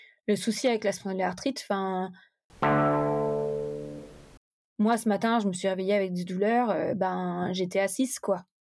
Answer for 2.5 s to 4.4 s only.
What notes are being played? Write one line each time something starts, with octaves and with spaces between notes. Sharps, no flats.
D2 D3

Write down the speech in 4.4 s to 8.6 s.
moi ce matin, je me suis réveillée avec des douleurs. Euh, ben, j'étais assise quoi.